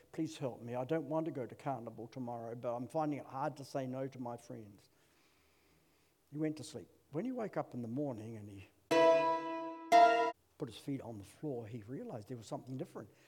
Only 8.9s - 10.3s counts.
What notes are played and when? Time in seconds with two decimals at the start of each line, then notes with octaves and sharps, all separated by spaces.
8.91 E4 B4
9.92 E4 A#4 F5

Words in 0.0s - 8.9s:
please help me. I don't want to go to carnival tomorrow, but I'm finding it hard to say no to my friends. He went to sleep. When he woke up in the morning and he